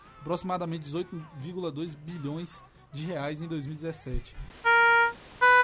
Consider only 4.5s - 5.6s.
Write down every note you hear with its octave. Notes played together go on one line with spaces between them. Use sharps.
A#4
B4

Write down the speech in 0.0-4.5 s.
aproximadamente 18,2 bilhões de reais em 2017.